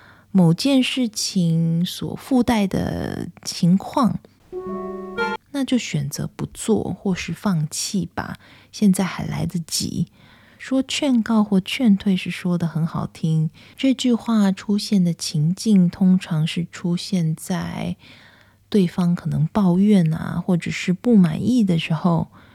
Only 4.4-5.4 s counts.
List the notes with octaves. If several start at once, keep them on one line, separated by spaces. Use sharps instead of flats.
F#4
G3 E5
G3 G#3 A#4 A5 C6 F6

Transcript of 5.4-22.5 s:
那就选择不做或是放弃吧。现在还来得及。说劝告或劝退是说得很好听，这句话出现的情境通常是出现在对方可能抱怨啊，或者是不满意的时候，